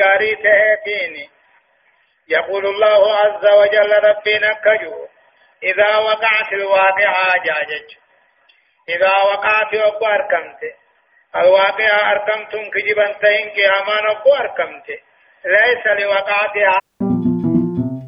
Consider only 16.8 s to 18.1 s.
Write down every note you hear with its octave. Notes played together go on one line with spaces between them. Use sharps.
G3
F3
F3
E3
F3
C3